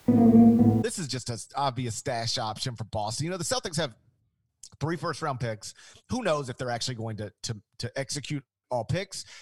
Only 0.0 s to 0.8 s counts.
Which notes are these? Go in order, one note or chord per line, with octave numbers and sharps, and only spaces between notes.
A2 B3
A#3
A3
A#3
A2 B3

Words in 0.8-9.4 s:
This is just an obvious stash option for Boston. You know, the Celtics have three first round picks. Who knows if they're actually going to to to execute all picks,